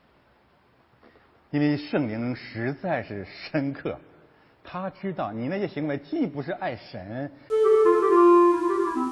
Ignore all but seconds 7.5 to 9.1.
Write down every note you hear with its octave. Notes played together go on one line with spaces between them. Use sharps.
A4
G4
A4
F4
A4
G4
F4
E4
F4
G4
F4
E4
C4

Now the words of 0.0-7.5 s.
因为圣灵实在是深刻，他知道你那些行为既不是爱神，